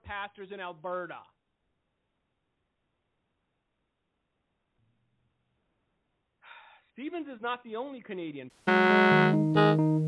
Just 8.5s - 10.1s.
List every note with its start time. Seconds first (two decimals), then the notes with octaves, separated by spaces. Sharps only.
8.67 F#3 G#3
8.90 G#3
9.11 D#3
9.33 D#4
9.55 D#3 G#3
9.79 D#4